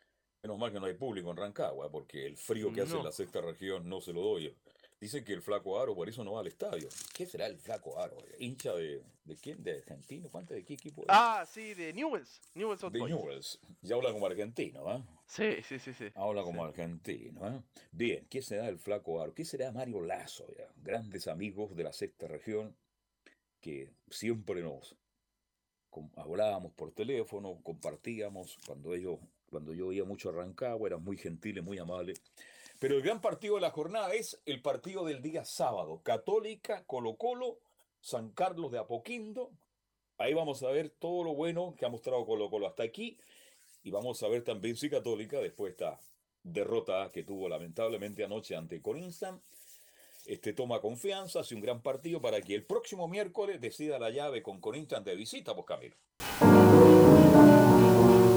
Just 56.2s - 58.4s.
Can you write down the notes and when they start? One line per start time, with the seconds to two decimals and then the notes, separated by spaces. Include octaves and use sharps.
56.41 G#2 F#3 A#3 D4
56.72 D#3 F#3 B3 D#4
57.03 F2 D3 G#3 D#4
57.34 B2 G#3 D4 F4
57.65 A#2 F#3 A#3
57.97 A#2 F#3 A#3 F4